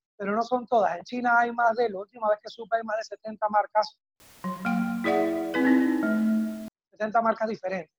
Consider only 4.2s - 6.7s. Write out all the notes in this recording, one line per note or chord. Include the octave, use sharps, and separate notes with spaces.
F#3
A#3 G5
E4 G#4 D5 E5 F#5
C4 E4 B4
C4 D#4
A3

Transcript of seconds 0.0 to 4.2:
pero no son todas. En China hay más de, la última vez que supe, hay más de 70 marcas,